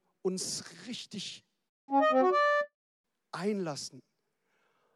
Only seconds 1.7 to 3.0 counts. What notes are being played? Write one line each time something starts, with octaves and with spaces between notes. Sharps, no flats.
C#4
D#5
C4
F#4
D5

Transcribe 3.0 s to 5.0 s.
einlassen